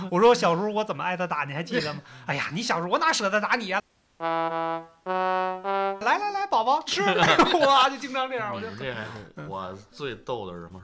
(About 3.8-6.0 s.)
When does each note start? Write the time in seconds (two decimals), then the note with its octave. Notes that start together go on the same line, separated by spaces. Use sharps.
4.21 E3
4.50 E3
5.07 F#3
5.64 G3